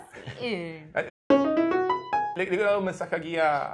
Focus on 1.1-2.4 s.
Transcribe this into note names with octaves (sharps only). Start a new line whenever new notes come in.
C#4
D#4
E4
F#4
B5
G#5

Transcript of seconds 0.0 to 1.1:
hacer? Eh, Le,